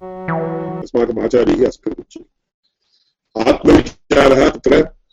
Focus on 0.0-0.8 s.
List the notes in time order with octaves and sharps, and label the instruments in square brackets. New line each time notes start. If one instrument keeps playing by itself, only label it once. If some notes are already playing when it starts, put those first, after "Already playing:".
Already playing: [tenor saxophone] F#3
[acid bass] E3